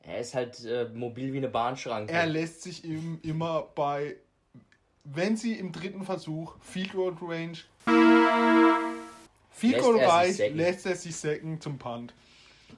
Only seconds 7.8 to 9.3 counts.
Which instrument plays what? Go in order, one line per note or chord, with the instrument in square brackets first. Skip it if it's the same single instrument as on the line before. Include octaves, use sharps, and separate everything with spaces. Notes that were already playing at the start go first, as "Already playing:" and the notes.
[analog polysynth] A#3 E4